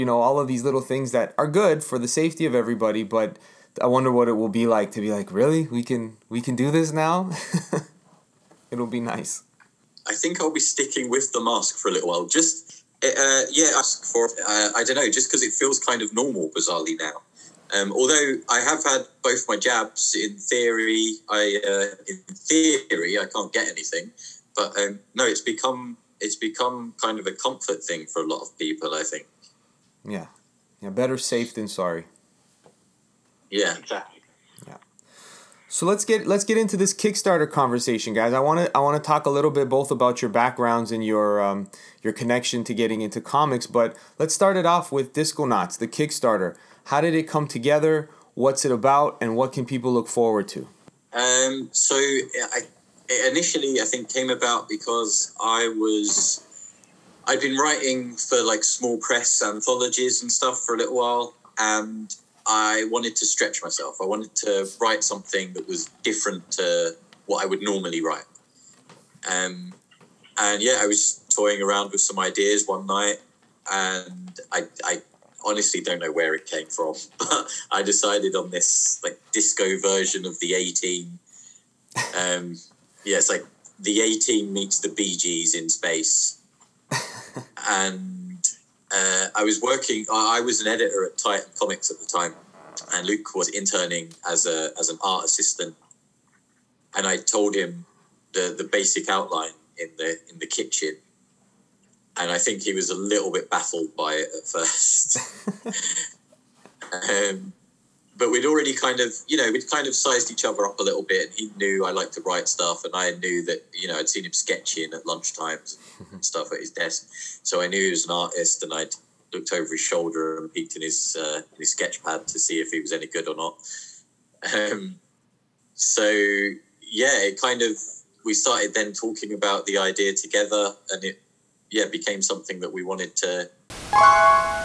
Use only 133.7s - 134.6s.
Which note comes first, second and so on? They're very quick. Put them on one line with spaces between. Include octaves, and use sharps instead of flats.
G#5 C6 C#6 E5 F#6